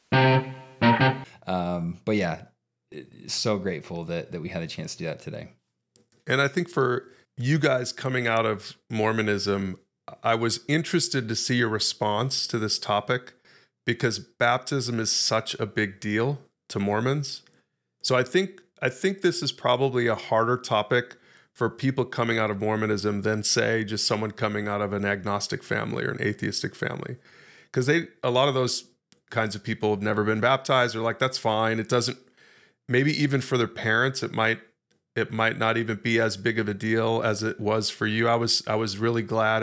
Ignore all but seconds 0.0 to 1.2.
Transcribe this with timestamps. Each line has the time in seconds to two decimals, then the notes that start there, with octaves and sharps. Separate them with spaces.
0.13 C3
0.82 A#2
1.00 C3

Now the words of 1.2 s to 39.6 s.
um but yeah so grateful that that we had a chance to do that today. And I think for you guys coming out of Mormonism, I was interested to see your response to this topic because baptism is such a big deal to Mormons. So I think I think this is probably a harder topic for people coming out of Mormonism than say just someone coming out of an agnostic family or an atheistic family. Cuz they a lot of those kinds of people have never been baptized or like that's fine. It doesn't maybe even for their parents it might it might not even be as big of a deal as it was for you. I was I was really glad